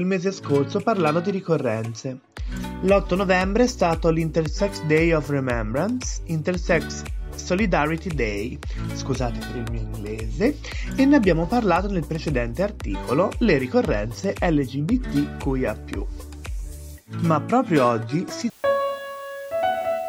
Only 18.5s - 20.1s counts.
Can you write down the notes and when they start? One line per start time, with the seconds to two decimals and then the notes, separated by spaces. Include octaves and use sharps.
18.64 C#5
19.51 E5
19.63 F#5
19.74 E5
19.84 E5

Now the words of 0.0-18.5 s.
il mese scorso parlando di ricorrenze. L'8 novembre è stato l'Intersex Day of Remembrance, Intersex Solidarity Day, scusate per il mio inglese, e ne abbiamo parlato nel precedente articolo, le ricorrenze LGBTQIA+. Ma proprio oggi si